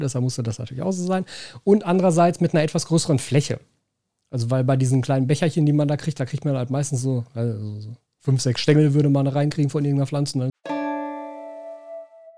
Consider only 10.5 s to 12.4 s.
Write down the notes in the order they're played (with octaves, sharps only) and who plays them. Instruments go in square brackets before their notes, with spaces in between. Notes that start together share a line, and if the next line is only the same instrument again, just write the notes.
[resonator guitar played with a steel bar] D4 C#5 [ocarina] E5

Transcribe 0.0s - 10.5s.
deshalb musste das natürlich auch so sein. Und andererseits mit einer etwas größeren Fläche. Also weil bei diesen kleinen Becherchen, die man da kriegt, da kriegt man halt meistens so, also so fünf, sechs Stängel würde man da reinkriegen von irgendeiner Pflanze und dann